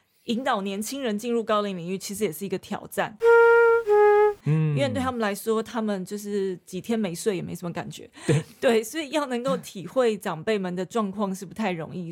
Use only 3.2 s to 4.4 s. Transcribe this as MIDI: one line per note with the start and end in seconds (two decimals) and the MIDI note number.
3.22 3.77 70
3.86 4.27 68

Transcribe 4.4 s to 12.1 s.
嗯，因为对他们来说，他们就是几天没睡也没什么感觉。对 对，所以要能够体会长辈们的状况是不太容易。